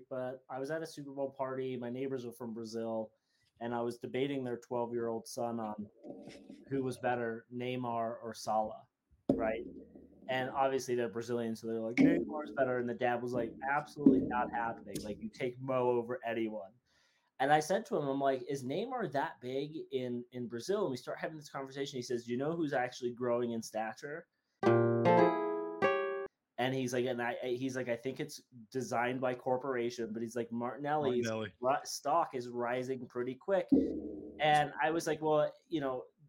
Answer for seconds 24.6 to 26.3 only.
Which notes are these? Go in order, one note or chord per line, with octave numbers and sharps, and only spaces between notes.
A#2 G4
F3 A4
E4 G#4
G4 C#5